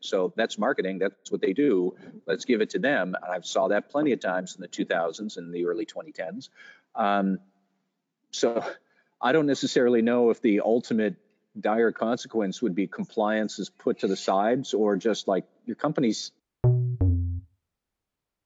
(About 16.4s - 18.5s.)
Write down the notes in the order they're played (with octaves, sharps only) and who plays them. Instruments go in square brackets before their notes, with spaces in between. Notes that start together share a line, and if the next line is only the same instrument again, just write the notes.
[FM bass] B2
F#2
F2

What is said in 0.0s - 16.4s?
So that's marketing. That's what they do. Let's give it to them. And I've saw that plenty of times in the 2000s and the early 2010s. Um, so I don't necessarily know if the ultimate dire consequence would be compliance is put to the sides or just like your companies,